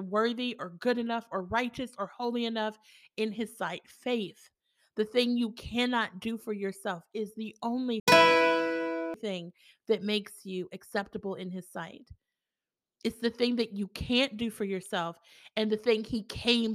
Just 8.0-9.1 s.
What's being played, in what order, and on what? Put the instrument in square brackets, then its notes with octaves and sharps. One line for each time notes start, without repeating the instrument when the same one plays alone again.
[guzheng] E4 B4